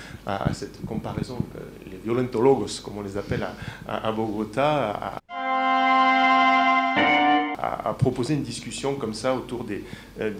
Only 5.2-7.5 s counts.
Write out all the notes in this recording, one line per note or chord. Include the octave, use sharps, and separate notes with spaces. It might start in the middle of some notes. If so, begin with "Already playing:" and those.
C4 F5 C6
D4 A#4 F#5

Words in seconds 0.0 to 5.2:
à, cette comparaison, les violentologos, comme on les appelle à, Bogota,